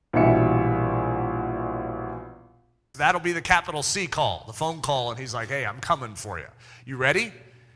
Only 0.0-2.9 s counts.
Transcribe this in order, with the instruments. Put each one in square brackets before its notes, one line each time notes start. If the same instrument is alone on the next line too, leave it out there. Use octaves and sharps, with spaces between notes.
[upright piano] A#1 E2 B2 G3 E5 C#7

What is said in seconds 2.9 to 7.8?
that'll be the capital C call, the phone call and he's like, "Hey, I'm coming for you. You ready?"